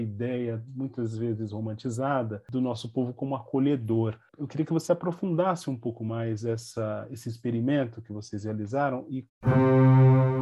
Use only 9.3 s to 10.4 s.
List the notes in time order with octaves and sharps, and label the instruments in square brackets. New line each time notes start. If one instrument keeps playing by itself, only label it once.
[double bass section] C3